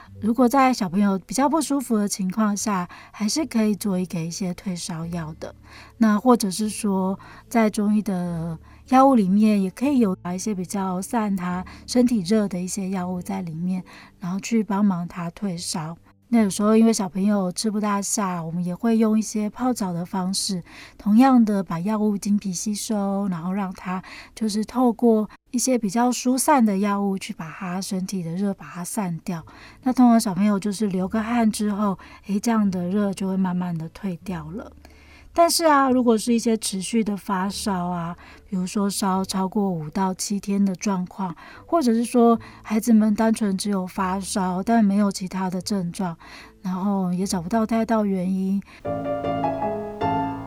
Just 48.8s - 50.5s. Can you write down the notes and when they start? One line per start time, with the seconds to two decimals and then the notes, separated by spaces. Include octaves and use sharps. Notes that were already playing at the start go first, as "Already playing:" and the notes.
48.85 A1 D5 F5
49.05 D5 F5
49.24 A1 D5 F5
49.43 E5 G#5
49.62 G#3 E5 G#5
50.01 A1 F5 A5